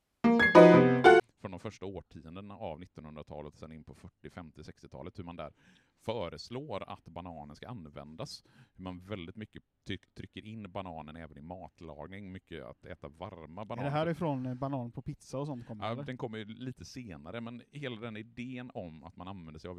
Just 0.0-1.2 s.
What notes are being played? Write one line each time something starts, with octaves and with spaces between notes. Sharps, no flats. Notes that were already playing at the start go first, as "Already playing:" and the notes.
A#3
G#6 C7
F3 D#4 F#4 B4 D#5
C3 B3
F4 F#4 A4 F#5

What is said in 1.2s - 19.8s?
från de första årtiondena av 1900-talet, sen in på 40, 50, 60-talet, hur man där föreslår att bananen ska användas. Hur man väldigt mycket trycker in bananen även i matlagning, mycket att äta varma Är bananer. det härifrån eh, banan på pizza och sånt kommer? Ja, den kommer lite senare, men hela den idén om att man använder sig av